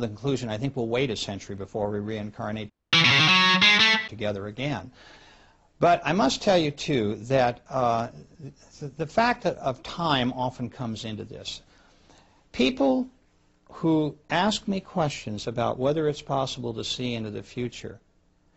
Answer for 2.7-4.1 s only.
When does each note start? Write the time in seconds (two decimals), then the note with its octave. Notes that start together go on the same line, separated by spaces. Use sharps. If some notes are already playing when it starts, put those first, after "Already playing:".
2.94 E3
3.05 B2
3.11 C#3
3.19 D#3
3.28 F#3
3.62 G#3
3.80 A3